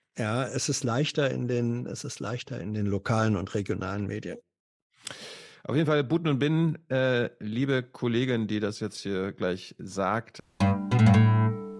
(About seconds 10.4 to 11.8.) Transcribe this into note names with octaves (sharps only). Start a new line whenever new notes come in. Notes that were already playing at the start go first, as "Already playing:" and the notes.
G2
B2
A2
G2
A2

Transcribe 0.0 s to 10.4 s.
Ja, es ist leichter in den, es ist leichter in den lokalen und regionalen Medien. Auf jeden Fall, Buten und Binnen, äh, liebe Kollegin, die das jetzt hier gleich sagt,